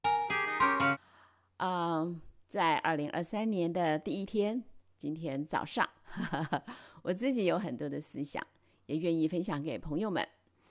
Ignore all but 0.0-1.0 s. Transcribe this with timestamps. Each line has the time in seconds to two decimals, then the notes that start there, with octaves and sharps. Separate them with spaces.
0.04 A#4 G#5
0.30 G4 G#4
0.47 D#4
0.60 C#4 G4 A#4 C6 G6
0.80 C#3 F#4 F5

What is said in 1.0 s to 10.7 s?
啊。在二零二三年的第一天，今天早上，我自己有很多的思想，也愿意分享给朋友们。